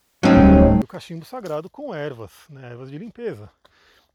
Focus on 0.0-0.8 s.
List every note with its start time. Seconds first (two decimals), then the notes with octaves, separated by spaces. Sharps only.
0.23 F#3 A3 C4 C#4 D#4
0.37 D1 G3